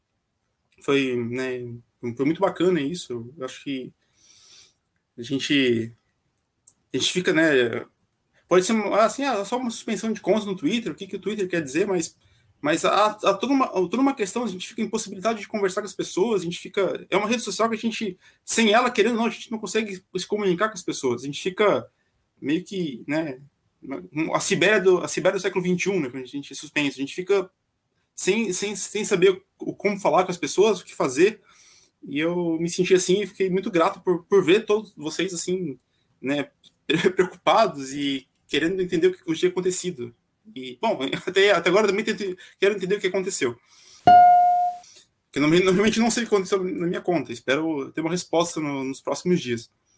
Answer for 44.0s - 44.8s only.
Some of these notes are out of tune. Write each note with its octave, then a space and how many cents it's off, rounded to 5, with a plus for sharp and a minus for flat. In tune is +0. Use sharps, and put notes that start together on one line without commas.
F5 +35